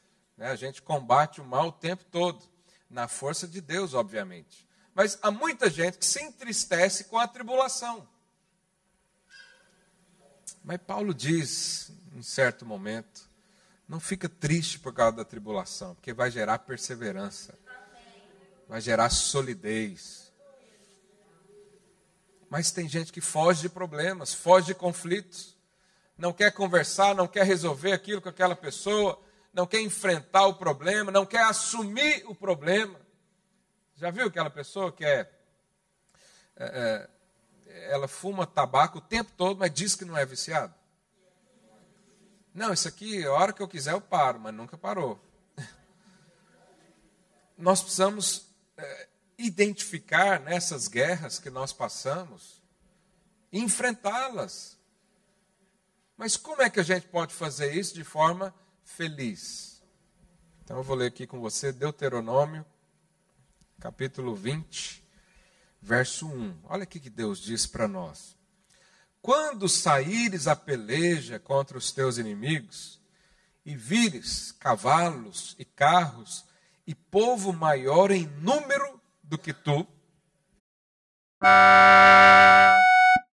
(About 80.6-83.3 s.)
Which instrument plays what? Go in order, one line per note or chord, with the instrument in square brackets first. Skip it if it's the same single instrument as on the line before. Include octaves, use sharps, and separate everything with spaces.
[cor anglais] G3 [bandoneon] F#5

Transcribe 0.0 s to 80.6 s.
Né? A gente combate o mal o tempo todo, na força de Deus, obviamente. Mas há muita gente que se entristece com a tribulação. Mas Paulo diz, em certo momento, não fica triste por causa da tribulação, porque vai gerar perseverança, vai gerar solidez. Mas tem gente que foge de problemas, foge de conflitos não quer conversar, não quer resolver aquilo com aquela pessoa, não quer enfrentar o problema, não quer assumir o problema. Já viu aquela pessoa que é, é, é ela fuma tabaco o tempo todo, mas diz que não é viciado? Não, isso aqui, a hora que eu quiser eu paro, mas nunca parou. Nós precisamos é, identificar nessas guerras que nós passamos enfrentá-las. Mas como é que a gente pode fazer isso de forma feliz? Então eu vou ler aqui com você Deuteronômio, capítulo 20, verso 1. Olha o que Deus diz para nós. Quando saíres a peleja contra os teus inimigos, e vires cavalos e carros, e povo maior em número do que tu,